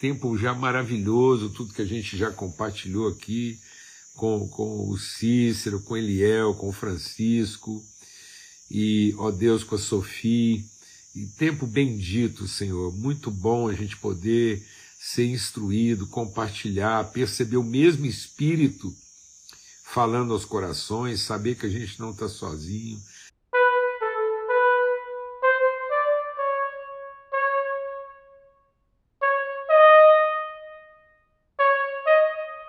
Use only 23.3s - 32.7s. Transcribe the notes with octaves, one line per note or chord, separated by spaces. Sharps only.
B4
A4
B4
C5
D5
C#5
C#5
C#5
D#5
C#5
D#5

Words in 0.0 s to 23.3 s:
Tempo já maravilhoso, tudo que a gente já compartilhou aqui com, com o Cícero, com Eliel, com o Francisco, e, ó Deus, com a Sofia. E tempo bendito, Senhor. Muito bom a gente poder ser instruído, compartilhar, perceber o mesmo Espírito falando aos corações, saber que a gente não está sozinho.